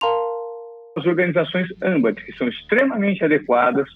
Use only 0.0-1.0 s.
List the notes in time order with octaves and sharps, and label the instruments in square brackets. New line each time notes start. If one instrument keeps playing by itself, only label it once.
[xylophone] A#4 F5 A5 A#5 C6 F7